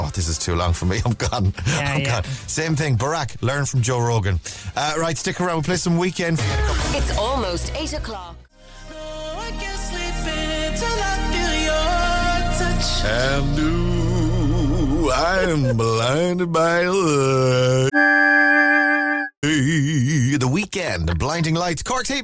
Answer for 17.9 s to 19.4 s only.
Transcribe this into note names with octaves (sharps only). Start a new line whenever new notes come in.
D4 G5 G6 G#6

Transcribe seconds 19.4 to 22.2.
The Weeknd, blinding lights. Cork Tape